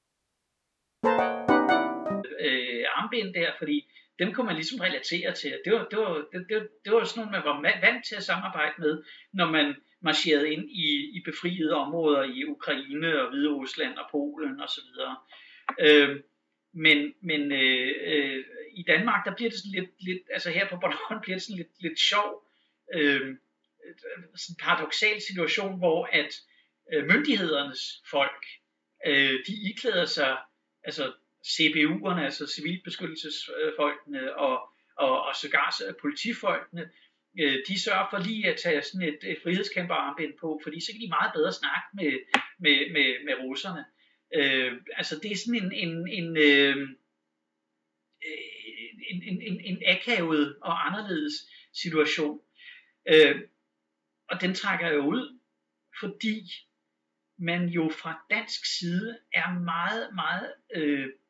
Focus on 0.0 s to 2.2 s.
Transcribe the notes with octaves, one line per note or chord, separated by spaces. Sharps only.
A#3 A4 B4 C5 A5 A#5
C#5 D#5 F#5 G5
B3 C#4 D#4 G4 B4 F#5
E4 D5 F#5
G3 D#5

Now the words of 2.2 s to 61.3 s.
øh, armbind der, fordi dem kunne man ligesom relatere til. Det var, det var, det, det, det var sådan nogle, man var vant til at samarbejde med, når man marcherede ind i, i befriede områder i Ukraine og Hvide Rusland og Polen osv. Øh, men men øh, øh, i Danmark, der bliver det sådan lidt, lidt altså her på Bornholm bliver det sådan lidt, lidt sjov, øh, Øh, sådan paradoxal situation, hvor at øh, myndighedernes folk, øh, de iklæder sig, altså CBU'erne, altså civilbeskyttelsesfolkene øh, og, og, og sågar politifolkene, øh, de sørger for lige at tage sådan et, et frihedskæmperarmbind på, fordi så kan de meget bedre snakke med, med, med, med russerne. Øh, altså det er sådan en, en, en, øh, en, en, en, en akavet og anderledes situation. Øh, og den trækker jo ud, fordi man jo fra dansk side er meget, meget øh,